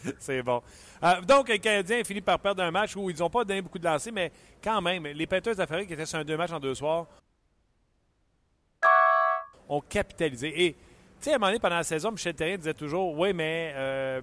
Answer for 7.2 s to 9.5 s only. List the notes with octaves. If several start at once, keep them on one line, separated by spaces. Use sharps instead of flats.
E5 F#5 C#6 D6 G#6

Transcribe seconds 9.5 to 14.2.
ont capitalisé. Et, sais, à un moment donné, pendant la saison, Michel Terrien disait toujours Oui, mais euh,